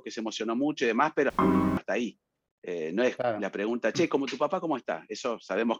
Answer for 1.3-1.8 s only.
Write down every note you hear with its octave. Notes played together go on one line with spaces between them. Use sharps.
F#2 D#3 G3 C4 C6
C#6